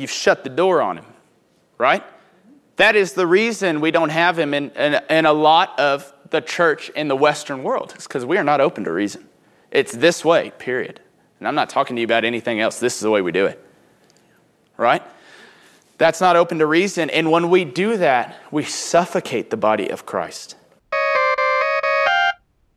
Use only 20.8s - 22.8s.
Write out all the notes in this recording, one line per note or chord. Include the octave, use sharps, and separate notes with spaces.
C#5 D#5
C5 D5
C5 D5
C#5 D#5
C#5 D#5
F5 G5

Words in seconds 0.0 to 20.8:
You've shut the door on him, right? That is the reason we don't have him in, in, in a lot of the church in the Western world. It's because we are not open to reason. It's this way, period. And I'm not talking to you about anything else. This is the way we do it, right? That's not open to reason. And when we do that, we suffocate the body of Christ.